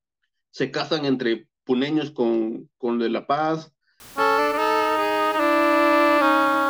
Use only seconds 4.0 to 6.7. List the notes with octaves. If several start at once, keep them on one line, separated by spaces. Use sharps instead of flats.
C#4 A4
D4
D4
D#4 A4
G#4
D#4
D4 E4
C#4 D#4